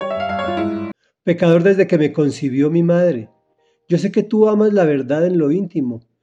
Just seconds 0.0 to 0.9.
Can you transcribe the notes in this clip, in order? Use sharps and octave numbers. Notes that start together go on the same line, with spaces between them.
G3 C#5
E5
G2 F5
G2 F5
C#5
G2 F4
G#2 E4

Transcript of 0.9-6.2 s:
pecador desde que me concibió mi madre. Yo sé que tú amas la verdad en lo íntimo,